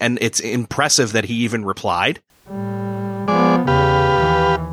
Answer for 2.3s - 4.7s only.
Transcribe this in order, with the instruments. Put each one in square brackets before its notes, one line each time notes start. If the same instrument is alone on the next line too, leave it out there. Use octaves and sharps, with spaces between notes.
[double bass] A2 G3
[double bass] F3 B3 [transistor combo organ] G#3 D5
[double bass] E2 C#3 [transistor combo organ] G4 B4 F5
[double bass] D#2 E3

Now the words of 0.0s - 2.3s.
And it's impressive that he even replied.